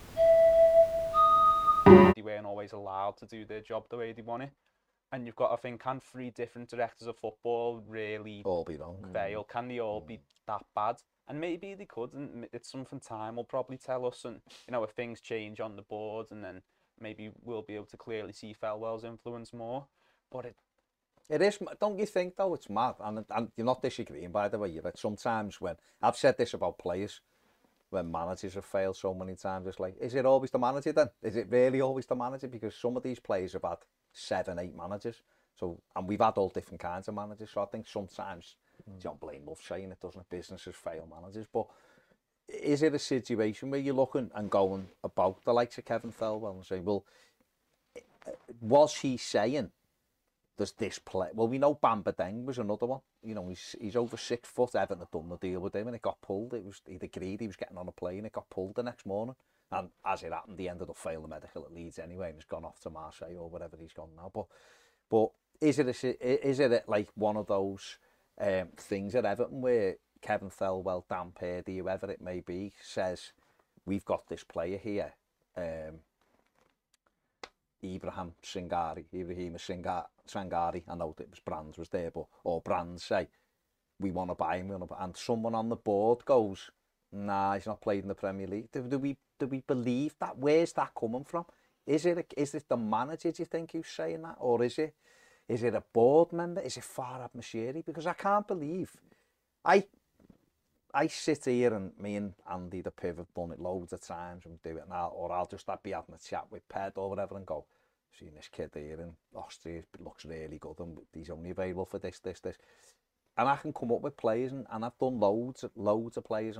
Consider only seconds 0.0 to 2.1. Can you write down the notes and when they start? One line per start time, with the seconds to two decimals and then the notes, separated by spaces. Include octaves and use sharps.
0.17 E5
1.14 D#6
1.86 G2 F#3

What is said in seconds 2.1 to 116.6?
They weren't always allowed to do their job the way they wanted. And you've got to think, can three different directors of football really All be wrong. fail? Mm. Can they all be mm. that bad? And maybe they could, and it's something time will probably tell us. And you know, if things change on the board, and then maybe we'll be able to clearly see Thelwell's influence more. But it, It is, don't you think though, it's mad, and, and you're not disagreeing by the way, you're. Sometimes when, I've said this about players, when managers have failed so many times, it's like, is it always the manager then? Is it really always the manager? Because some of these players have had seven, eight managers, so, and we've had all different kinds of managers, so I think sometimes, hmm. John Blaine loves saying it, doesn't it? Businesses fail managers, but is it a situation where you're looking and going about the likes of Kevin Thelwell and saying, well, was he saying there's this play. Well, we know Bamba Dieng was another one. You know, he's he's over six foot. Everton had done the deal with him, and it got pulled. It was he'd agreed he was getting on a plane. It got pulled the next morning, and as it happened, he ended up failing medical at Leeds anyway, and has gone off to Marseille or whatever he's gone now. But but is it a, is it like one of those um, things at Everton where Kevin Thelwell, Dan Purdy, whoever it may be, says we've got this player here. Um, Ibrahim Sangaré, Ibrahim Singa- Sangaré, I know that it was Brands was there, but or Brands say, we want to buy him, we wanna buy, and someone on the board goes, nah, he's not played in the Premier League. Do, do we do we believe that? Where's that coming from? Is it a, is it the manager? Do you think who's saying that, or is it is it a board member? Is it Farhad Moshiri? Because I can't believe I I sit here and me and Andy the Piv have done it loads of times and do it now, or I'll just be having a chat with Ped or whatever and go, seen this kid here in Austria, it looks really good and he's only available for this, this, this. And I can come up with players and, and I've done loads, loads of players